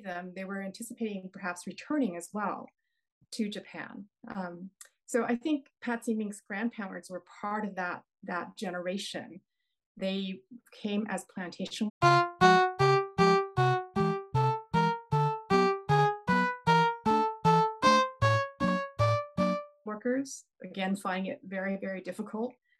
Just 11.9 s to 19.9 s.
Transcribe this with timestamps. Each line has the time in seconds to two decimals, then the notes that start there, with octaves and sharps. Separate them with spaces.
12.02 C#3 F4
12.41 F3 G#3 F#4
12.79 C#3 G4
13.19 F3 G#3 G4
13.58 C3 F#4
13.96 E3 G#3 G4
14.34 C3 A4
14.74 E3 G#3 A#4
15.12 D3 A4
15.50 F#3 B3 G4
15.89 D3 G#4
16.28 F#3 B3 B4
16.67 E3 A#4
17.06 A3 D4 A4
17.45 E3 A4
17.83 A3 D4 C5
18.22 A2 C#5
18.61 F#3 A#3 D4 C#5
18.99 A2 D5
19.38 F#3 A#3 D4 D5